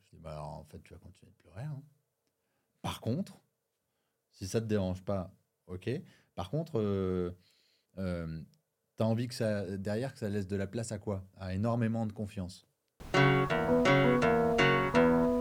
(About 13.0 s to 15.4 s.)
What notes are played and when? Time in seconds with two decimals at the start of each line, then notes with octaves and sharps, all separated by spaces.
13.14 C#3 F#3
13.50 E2 A#3
13.68 B3
13.85 C#3 F#3 C#4
14.04 B3
14.22 E2 A#3
14.58 C#3 F#3
14.94 E2 B3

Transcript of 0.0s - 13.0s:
Je dis, bah alors, en fait, tu vas continuer de pleurer. Hein. Par contre, si ça te dérange pas, ok. Par contre, euh, euh t'as envie que ça, derrière, que ça laisse de la place à quoi? À énormément de confiance.